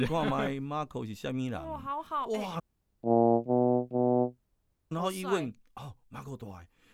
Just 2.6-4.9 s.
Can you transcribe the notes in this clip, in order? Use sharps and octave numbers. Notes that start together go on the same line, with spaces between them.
A#2
B2
B2